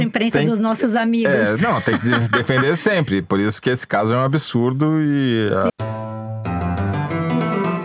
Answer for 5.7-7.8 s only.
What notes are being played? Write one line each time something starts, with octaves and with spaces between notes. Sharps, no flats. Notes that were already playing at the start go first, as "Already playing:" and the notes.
A2
F2
F2
G2
D3
E3
B3
A3
G3
F3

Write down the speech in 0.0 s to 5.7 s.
imprensa tem- dos nossos amigos. É, não, tem que de- defender sempre. Por isso que esse caso é um absurdo e a